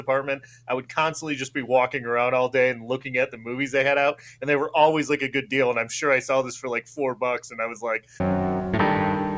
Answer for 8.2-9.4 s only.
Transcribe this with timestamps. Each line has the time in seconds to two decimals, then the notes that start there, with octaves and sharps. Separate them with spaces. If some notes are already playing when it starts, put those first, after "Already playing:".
Already playing: F#2 D#3 F#3 C4 F#4
8.74 A2
8.79 G2 D#3 G3 D#4 A4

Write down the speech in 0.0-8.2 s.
department, I would constantly just be walking around all day and looking at the movies they had out, and they were always like a good deal. And I'm sure I saw this for like four bucks, and I was like,